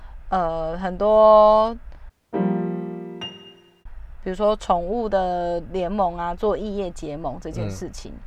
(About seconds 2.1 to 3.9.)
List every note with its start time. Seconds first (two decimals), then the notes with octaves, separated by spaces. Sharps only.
2.33 F3 G3 A#3
3.21 F7